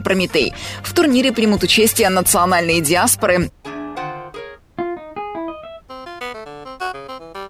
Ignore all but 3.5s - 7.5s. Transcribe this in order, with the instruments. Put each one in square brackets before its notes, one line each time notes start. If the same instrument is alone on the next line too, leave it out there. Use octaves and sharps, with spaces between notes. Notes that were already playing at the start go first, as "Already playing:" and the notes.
[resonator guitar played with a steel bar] E2 C#3 A3 D4 G#4 G#5
D3 D#3 F4 C5 F#5 G5
G#4 A#4 C#5
[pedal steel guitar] F4
D#4
G#4
E4
D#5
E5
[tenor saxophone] C4
F4
B3
A3
D3
C4
F#4
C#3
C4
E3
G3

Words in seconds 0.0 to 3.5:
«Прометей». В турнире примут участие национальные диаспоры,